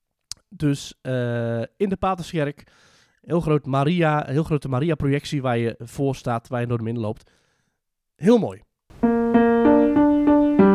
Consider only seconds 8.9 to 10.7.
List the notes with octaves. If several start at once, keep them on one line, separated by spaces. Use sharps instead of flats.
A#3
A#3
D4
D4
D4
G3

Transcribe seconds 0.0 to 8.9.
Dus eh, in de Paterskerk, heel groot Maria, heel grote Maria-projectie waar je voor staat, waar je door de midden loopt. Heel mooi.